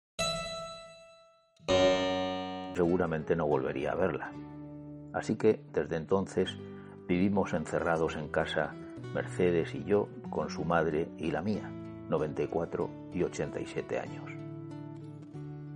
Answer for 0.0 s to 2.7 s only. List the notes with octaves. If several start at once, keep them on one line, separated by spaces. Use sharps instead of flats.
E5
F#2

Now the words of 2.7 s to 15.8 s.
seguramente no volvería a verla. Así que, desde entonces, vivimos encerrados en casa, Mercedes y yo, con su madre y la mía, 94 y 87 años.